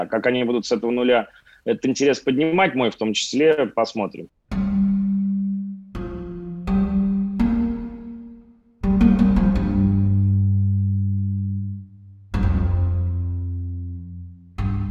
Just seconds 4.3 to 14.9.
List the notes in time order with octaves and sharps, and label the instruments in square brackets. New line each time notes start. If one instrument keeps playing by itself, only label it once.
[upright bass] G3
F3
G3
A#3
G3
A#3
G3
F3
G2
G2
F2
G2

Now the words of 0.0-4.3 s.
Как они будут с этого нуля этот интерес поднимать, мой в том числе, посмотрим.